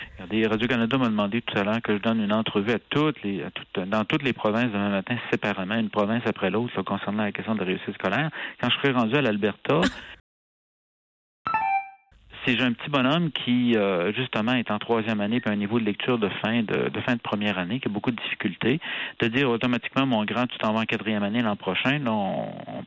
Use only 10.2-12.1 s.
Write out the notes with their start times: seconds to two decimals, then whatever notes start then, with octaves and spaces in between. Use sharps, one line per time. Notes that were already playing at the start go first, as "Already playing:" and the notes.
11.47 E6
11.54 A5
11.61 G5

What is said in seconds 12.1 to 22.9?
j'ai un petit bonhomme qui, euh, justement, est en troisième année, puis un niveau de lecture de fin de, de, fin de première année, qui a beaucoup de difficultés, de dire automatiquement, mon grand, tu t'en vas en quatrième année l'an prochain, là, on,